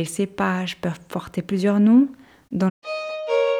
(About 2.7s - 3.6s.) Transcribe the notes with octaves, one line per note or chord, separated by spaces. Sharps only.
D#5
A#4 C#5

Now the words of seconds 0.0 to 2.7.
cépages peuvent porter plusieurs noms. Dans